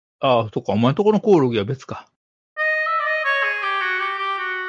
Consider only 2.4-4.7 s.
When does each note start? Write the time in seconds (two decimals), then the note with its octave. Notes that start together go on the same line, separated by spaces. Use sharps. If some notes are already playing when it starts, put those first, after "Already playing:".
2.58 D#5
2.87 E5
3.00 D5
3.06 D#5
3.25 C#5
3.43 G#4
3.63 G4
3.82 F#4
4.00 G4
4.18 G4
4.38 F#4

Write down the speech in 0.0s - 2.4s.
ああ、そっか、お前んとこのコオロギは別か。